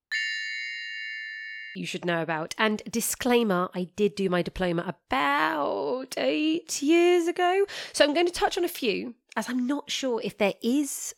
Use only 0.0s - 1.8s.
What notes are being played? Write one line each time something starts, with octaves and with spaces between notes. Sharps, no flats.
A6 A#6 C7 C#7 F7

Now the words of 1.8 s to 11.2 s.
you should know about. And disclaimer, I did do my diploma about eight years ago. So I'm going to touch on a few, as I'm not sure if there is